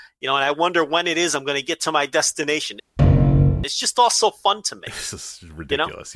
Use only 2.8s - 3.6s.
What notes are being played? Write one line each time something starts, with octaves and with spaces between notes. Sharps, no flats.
F#1 B1 F2